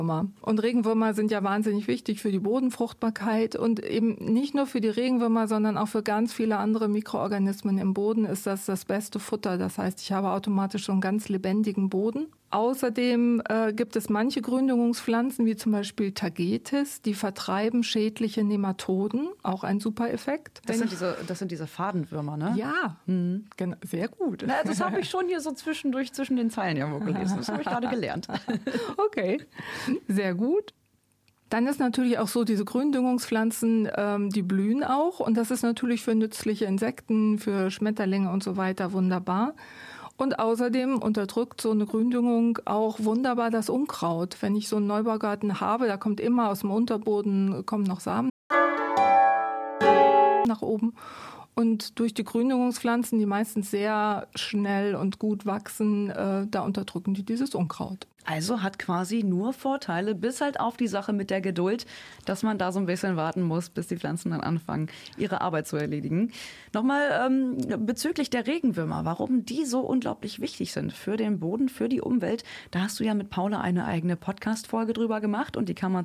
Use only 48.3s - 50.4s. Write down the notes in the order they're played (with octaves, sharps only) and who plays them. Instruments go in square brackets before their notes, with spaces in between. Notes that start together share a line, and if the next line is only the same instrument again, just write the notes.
[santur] D4 E4 C#5
A4
[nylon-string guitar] G5
[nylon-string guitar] A3 G4 G#4 [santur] C#4 G#5